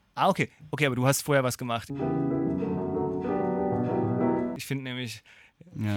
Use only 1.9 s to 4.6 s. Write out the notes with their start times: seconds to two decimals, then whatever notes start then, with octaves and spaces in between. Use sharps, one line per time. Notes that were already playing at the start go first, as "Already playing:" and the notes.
Already playing: C#3
1.99 E3 B3 E4 G4
2.15 C#3
2.30 E3 B3 E4 G4
2.46 F#2
2.62 D3 F#3 A3
2.77 F#2
2.93 D3 F#3 A3
3.09 F#3
3.24 B3 D4 G4
3.40 F#3
3.56 B3 D4 G4
3.72 B2
3.87 F#3 B3 E4 G4
4.03 B2
4.18 F#3 B3 E4 G4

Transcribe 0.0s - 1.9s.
Ah, okay. Okay, aber du hast vorher was gemacht.